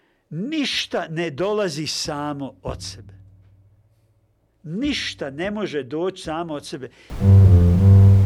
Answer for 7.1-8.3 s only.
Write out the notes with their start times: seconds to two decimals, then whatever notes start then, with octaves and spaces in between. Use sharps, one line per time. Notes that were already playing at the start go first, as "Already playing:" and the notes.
7.21 G2
7.49 F2
7.78 G2